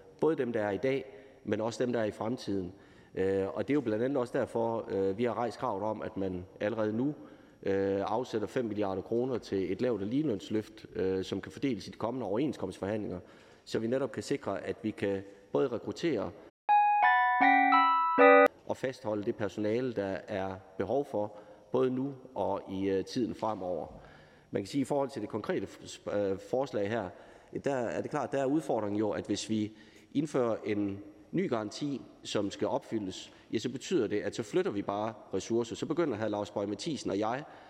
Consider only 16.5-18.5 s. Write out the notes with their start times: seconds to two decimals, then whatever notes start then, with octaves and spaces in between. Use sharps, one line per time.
16.69 G#5
17.03 F#5 B5 A6
17.41 C#4 F#5 G5 A#6 B6
17.72 B5 E6
18.18 C#4 B4 D5 G5 D#6 B6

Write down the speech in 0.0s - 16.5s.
Både dem, der er i dag, men også dem, der er i fremtiden. Øh, og det er jo blandt andet også derfor, øh, vi har rejst kravet om, at man allerede nu øh, Øh, afsætter 5 milliarder kroner til et lavt ligelønsløft, øh, som kan fordeles i de kommende overenskomstforhandlinger, så vi netop kan sikre, at vi kan både rekruttere